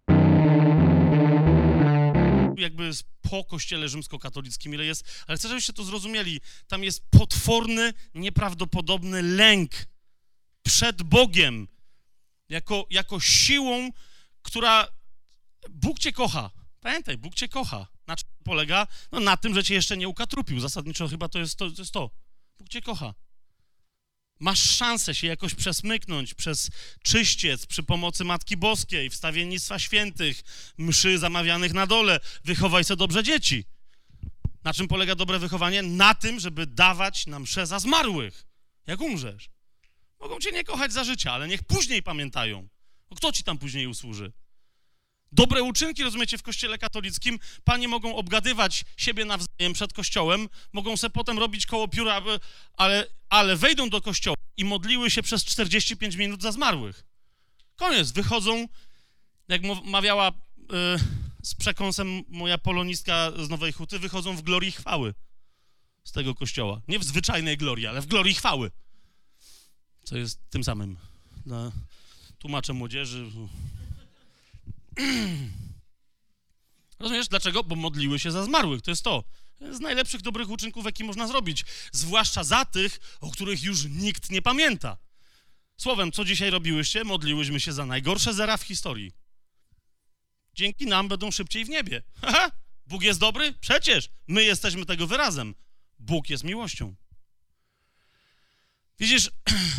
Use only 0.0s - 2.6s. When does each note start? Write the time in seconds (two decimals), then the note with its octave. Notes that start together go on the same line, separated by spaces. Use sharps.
0.09 F#2 D#3
0.44 D3
0.78 F2
1.12 D3
1.46 D#2 E3
1.80 D3
2.14 C#2 F3
2.32 G3